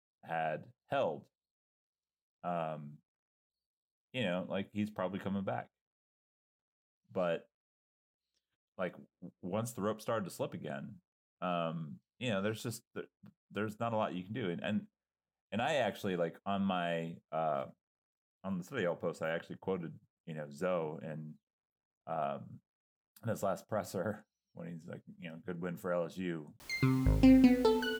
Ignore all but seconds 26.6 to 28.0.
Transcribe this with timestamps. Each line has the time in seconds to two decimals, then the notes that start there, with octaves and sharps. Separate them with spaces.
26.69 C7
26.83 C3
27.06 G#1
27.23 C4
27.44 B3
27.65 A4
27.82 F#6